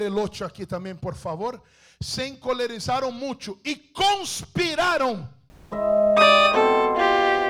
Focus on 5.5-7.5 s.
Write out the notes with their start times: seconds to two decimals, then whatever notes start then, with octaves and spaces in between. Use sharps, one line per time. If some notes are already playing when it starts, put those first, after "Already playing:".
5.71 G#3 D#5 E5
6.17 G4 D5 C#6 D#6
6.54 B2 C4 A4 C6
6.96 F4 G4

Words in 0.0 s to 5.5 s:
el 8 aquí también, por favor. Se encolerizaron mucho y conspiraron